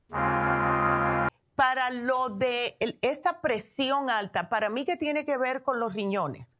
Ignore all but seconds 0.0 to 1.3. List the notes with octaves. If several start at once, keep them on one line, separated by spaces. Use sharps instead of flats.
D#2 C#3 G#3 C4 F4